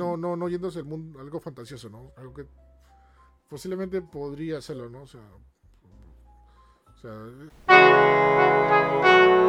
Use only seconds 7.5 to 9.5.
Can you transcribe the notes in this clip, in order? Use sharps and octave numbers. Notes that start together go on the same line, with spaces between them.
C#3 E3 G#3 F#4
F#4
G#4
B2 F#3 A3 F#4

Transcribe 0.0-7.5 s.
no, no, no yéndose el mundo, algo fantasioso, ¿no? Algo que posiblemente podría hacerlo, ¿no? O sea, o sea